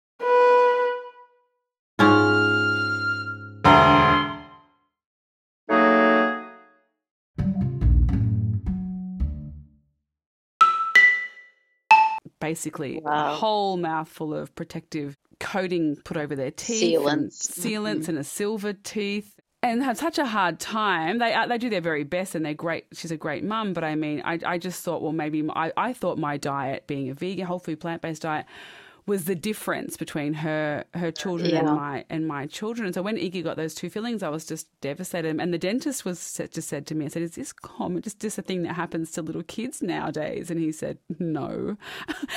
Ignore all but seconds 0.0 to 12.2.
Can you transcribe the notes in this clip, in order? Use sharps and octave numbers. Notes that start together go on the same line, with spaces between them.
B4
G#2 C#4 F4 F6
E1 D2 A#5 C6
F#3 A3 A#3 D#4 F#4 G#4
F#3 G3
C3 F4
A#1 D#2
F#2 A2
F#3
D2
E6
B6
A5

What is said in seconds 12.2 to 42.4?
basically wow. a whole mouthful of protective coating put over their teeth, sealants, and sealants, mm-hmm. and a silver teeth and had such a hard time. They uh, they do their very best, and they're great. She's a great mum, but I mean, I I just thought, well, maybe I I thought my diet, being a vegan, whole food, plant based diet, was the difference between her her children yeah. and my and my children. And so when Iggy got those two fillings, I was just devastated. And the dentist was just said to me, I said, "Is this common? Just just a thing that happens to little kids nowadays?" And he said, "No,"